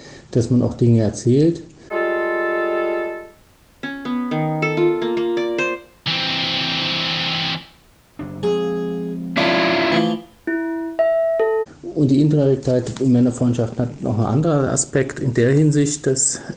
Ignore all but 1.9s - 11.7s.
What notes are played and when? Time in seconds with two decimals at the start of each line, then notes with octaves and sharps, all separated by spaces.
1.91 G3 G#3 F4 A4
3.83 C#4
4.05 B3
4.31 D#3
4.62 A4
4.77 F4
5.02 A#3
5.17 A#3
5.37 D5
5.58 C5
6.07 E3 C4
8.19 F#1 D4
8.43 F3 G#3 C4 G#4
9.37 D3 C#4 E4 F4 D6
9.92 E3 F3 A3
10.47 E4
10.99 E5
11.40 A4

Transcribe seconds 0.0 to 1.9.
dass man auch Dinge erzählt.